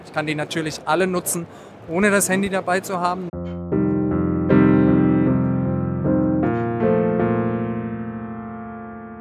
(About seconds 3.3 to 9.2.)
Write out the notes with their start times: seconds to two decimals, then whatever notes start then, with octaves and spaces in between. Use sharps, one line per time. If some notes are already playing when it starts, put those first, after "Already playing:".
3.33 F2
3.72 C3 D#3 G3 C4
4.11 F2
4.49 C3 D#3 G3 C4
4.87 F2
5.26 C3 D#3 G3 C4
5.65 F2
6.04 C3 D#3 G3 C4
6.43 A#2
6.80 F3 A3
7.19 A#2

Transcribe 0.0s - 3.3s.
Ich kann die natürlich alle nutzen, ohne das Handy dabei zu haben.